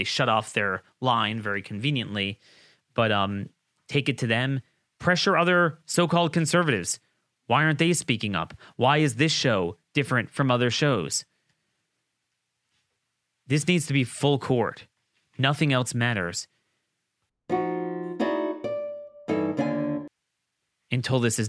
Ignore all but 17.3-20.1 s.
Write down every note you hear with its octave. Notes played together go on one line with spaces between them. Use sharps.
F3 D#4 F#4
D#4 E4 F#4 G#4 D5
D5
G2 E3 D#4 A4
D#2 D3 D4 F4 D5 G#5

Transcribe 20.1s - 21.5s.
until this is